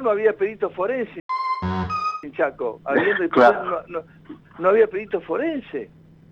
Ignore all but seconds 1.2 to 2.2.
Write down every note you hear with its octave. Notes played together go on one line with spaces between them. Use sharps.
C6
F#2
D#6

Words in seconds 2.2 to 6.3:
en Chaco. Habiendo Claro. no, no- no había perito forense.